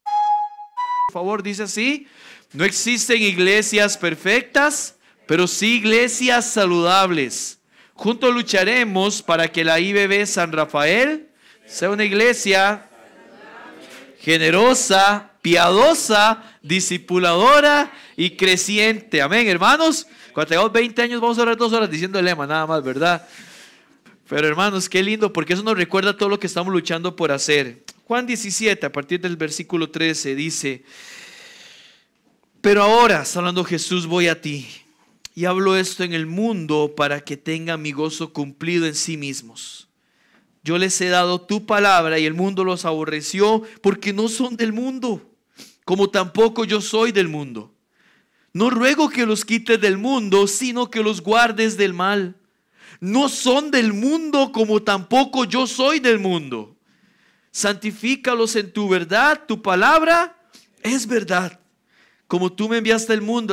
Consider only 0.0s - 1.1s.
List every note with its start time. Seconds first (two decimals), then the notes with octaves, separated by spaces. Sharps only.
0.06 G#5
0.77 B5